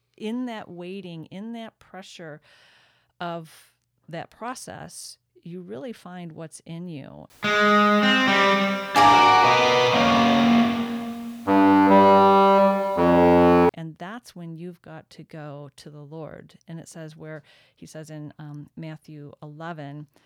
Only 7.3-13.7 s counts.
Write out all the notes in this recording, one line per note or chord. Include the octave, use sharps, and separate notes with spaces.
G#3
C4
G3
D4 A#4 D5 F5 G#5
F#4
B4 D#5
A#3 C#4
G2
G3
F2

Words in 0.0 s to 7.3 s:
in that waiting, in that pressure of that process, you really find what's in you.